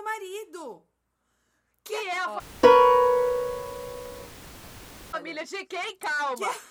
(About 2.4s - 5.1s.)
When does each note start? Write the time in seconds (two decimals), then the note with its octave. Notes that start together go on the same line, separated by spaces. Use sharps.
2.63 A#4 B4 C#5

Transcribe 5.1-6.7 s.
família de quem? Calma!